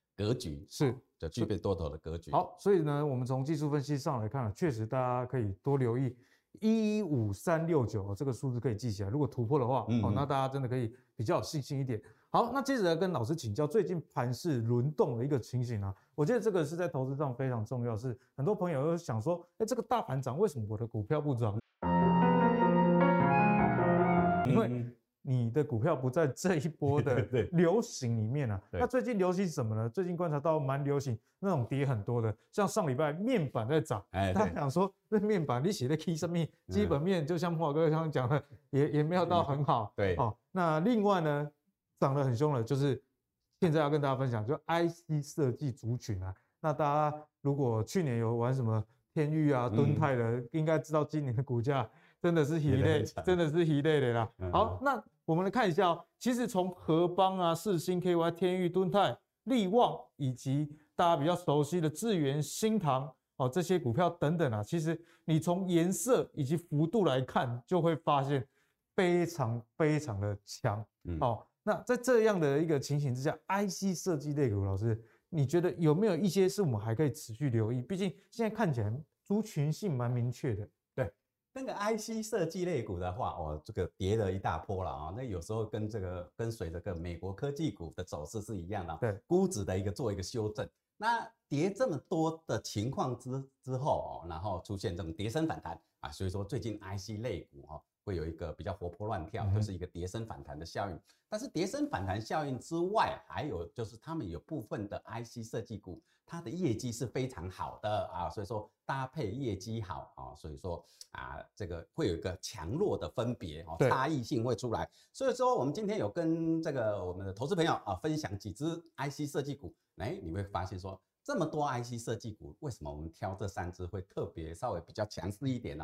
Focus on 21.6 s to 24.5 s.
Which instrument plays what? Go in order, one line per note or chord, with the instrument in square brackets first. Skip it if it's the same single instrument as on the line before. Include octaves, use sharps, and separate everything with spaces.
[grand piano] F2 [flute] A#5
[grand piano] F1
B3
A#3
F3
F3
[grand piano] C#4 [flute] A#5
[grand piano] C#3
[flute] G#5
[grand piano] G#3
[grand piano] B1 [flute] F#5
[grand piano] F3 [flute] D#5
[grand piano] F3 [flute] F5
[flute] F#5
[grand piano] F#2 [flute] F5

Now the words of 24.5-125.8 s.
因为、嗯你的股票不在这一波的流行里面啊，那最近流行什么呢？最近观察到蛮流行那种跌很多的，像上礼拜面板在涨，哎，他想说那面板你写的 K 上面基本面就像慕驊哥刚刚讲的，也也没有到很好， 对，哦，那另外呢 涨得很凶的，就是 现在要跟大家分享，就 IC 设计族群啊，那大家如果去年有玩什么 天域啊、敦泰的，应该知道今年的股价真的是疲累，真的是疲累的啦。好，那。我们来看一下哦，其实从合邦啊、世星、KY、天域、敦泰、力旺，以及大家比较熟悉的智源、新唐哦这些股票等等啊，其实你从颜色以及幅度来看，就会发现 非常非常的强。嗯，好，那在这样的一个情形之下，IC 设计类股，老师你觉得有没有一些是我们还可以持续留意？毕竟现在看起来族群性蛮明确的。那个 IC 设计类股的话，哦，这个跌了一大波了啊。那有时候跟这个跟随这个美国科技股的走势是一样的，对，估值的一个做一个修正。那跌这么多的情况之之后哦，然后出现这种跌升反弹啊，所以说最近 IC 类股哈。会有一个比较活泼乱跳，就是一个跌升反弹的效应。但是跌升反弹效应之外，还有就是他们有部分的 IC 设计股，它的业绩是非常好的啊，所以说搭配业绩好啊，所以说 啊，这个会有一个强弱的分别哦，差异性会出来。所以说我们今天有跟这个我们的投资朋友啊分享几只 IC 设计股，哎，你会发现说。这么多 IC 设计股，为什么我们挑这三只会特别稍微比较强势一点呢？